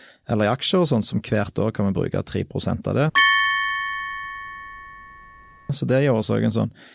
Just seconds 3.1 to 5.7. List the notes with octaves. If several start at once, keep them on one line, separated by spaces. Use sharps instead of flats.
C#6 A6 A#6 C#7 G7